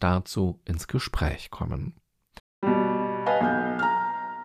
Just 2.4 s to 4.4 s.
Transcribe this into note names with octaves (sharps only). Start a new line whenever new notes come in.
B2 G3
B4 D#5 F5 G#5 A5
B1 G#5 G6
A#5 F6